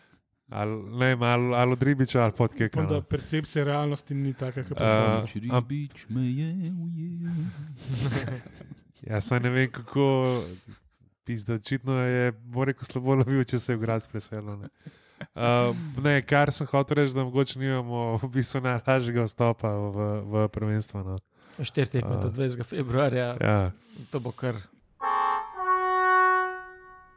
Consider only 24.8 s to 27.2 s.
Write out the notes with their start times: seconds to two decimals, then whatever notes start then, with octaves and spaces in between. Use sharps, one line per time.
25.01 A#3 C4 G#4 A4 C#6
25.57 F#4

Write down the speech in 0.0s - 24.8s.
Ali, ne ali, ali od ribiča ali pod da kekam. percepcija realnosti ni taka, kot Uh, uh, am- Ribič me je ujel. Ja, saj ne vem kako. Pizda, očitno je, bo rekel, slabo lovil, če se je v grad preselil. Uh, ne, kar sem hotel reči, da mogoče nimamo v bistvu najlažjega vstopa v, v prvenstvo. No. Štiri tekme do 20. februarja, Ja. to bo kar